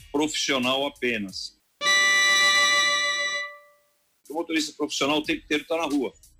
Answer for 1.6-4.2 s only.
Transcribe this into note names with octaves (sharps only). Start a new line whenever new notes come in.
D5 B6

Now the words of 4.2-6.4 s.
O motorista profissional o tempo inteiro está na rua.